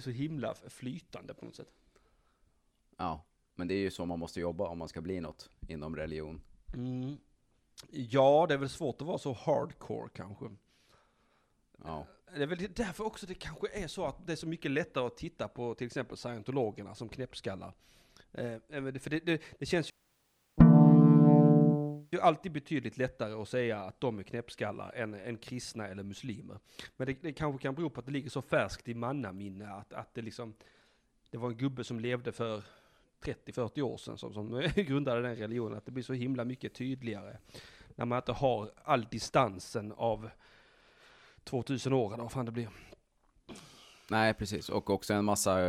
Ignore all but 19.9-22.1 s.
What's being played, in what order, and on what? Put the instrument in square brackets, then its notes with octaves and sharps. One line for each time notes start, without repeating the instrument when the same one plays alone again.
[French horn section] D3 [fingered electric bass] E3 A#3